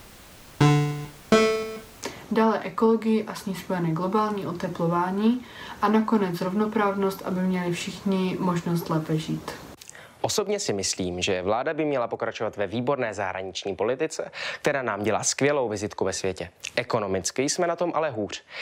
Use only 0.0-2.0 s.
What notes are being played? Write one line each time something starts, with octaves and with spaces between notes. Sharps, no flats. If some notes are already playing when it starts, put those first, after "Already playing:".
D3
A3